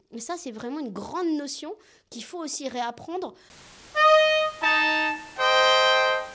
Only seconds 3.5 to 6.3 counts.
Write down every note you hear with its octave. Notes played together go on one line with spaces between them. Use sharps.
D#5
D#4 A5
A4 C5 D#5 G5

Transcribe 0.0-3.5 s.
Et ça c'est vraiment une grande notion qu'il faut aussi réapprendre